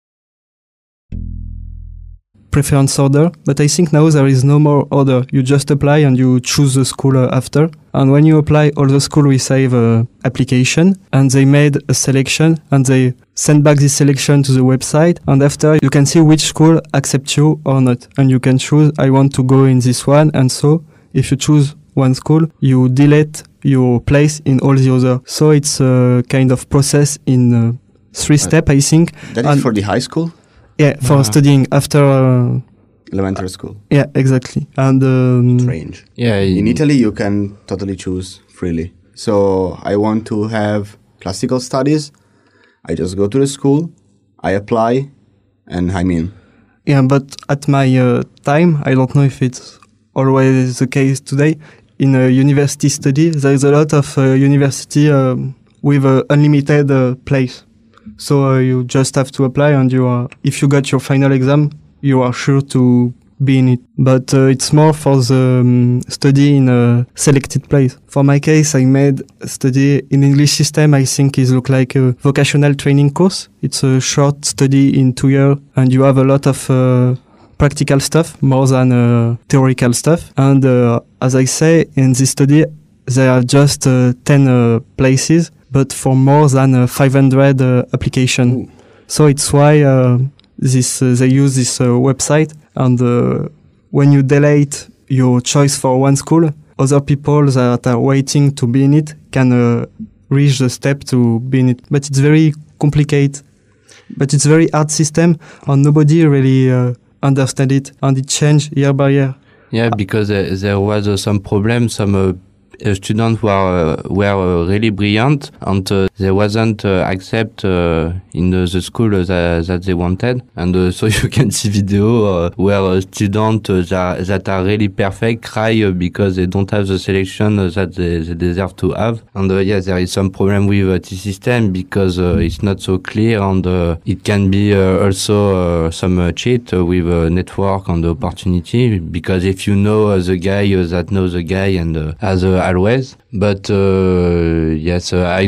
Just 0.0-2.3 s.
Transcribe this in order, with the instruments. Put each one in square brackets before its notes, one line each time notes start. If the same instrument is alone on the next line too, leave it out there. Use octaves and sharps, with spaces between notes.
[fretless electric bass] E1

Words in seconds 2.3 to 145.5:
preference order. But I think now there is no more order. You just apply and you choose the school uh, after. And when you apply, all the school receive a application and they made a selection and they send back this selection to the website. And after you can see which school accepts you or not. And you can choose, I want to go in this one. And so if you choose one school, you delete your place in all the other. So it's a kind of process in uh, three step, I think. That is And- for the high school, Yeah, for Ah. studying after. Uh, elementary school. yeah, exactly. And um, Strange. yeah In Italy, you can totally choose freely. So I want to have classical studies. I just go to the school, I apply, and I'm in. yeah, but at my uh, time, I don't know if it's always the case today. In a university study, there is a lot of uh, university um, with a unlimited uh, place. So uh, you just have to apply, and you are. If you got your final exam, you are sure to be in it. But uh, it's more for the um, study in a selected place. For my case, I made study in English system. I think it look like a vocational training course. It's a short study in two years, and you have a lot of uh, practical stuff more than uh, theoretical stuff. And uh, as I say, in this study, there are just uh, 10 uh, places, but for more than uh, 500 uh, application. So it's why uh, this uh, they use this uh, website. And uh, when you delete your choice for one school, other people that are waiting to be in it can uh, reach the step to be in it. But it's very complicated. But it's very hard system, and nobody really uh, understand it, and it change year by year. Yeah, because uh, there was uh, some problem. Some uh, students were uh, were uh, really brilliant, and uh, they wasn't uh, accept uh, in the, school that, that they wanted. And so you can see video where students that, that are really perfect cry because they don't have the selection that they, they deserve to have. And yeah, there is some problem with uh, this system because it's not so clear, and it can be also some cheat with network and opportunity because if you know the guy that knows the guy and uh, as uh, always but uh, yes uh, i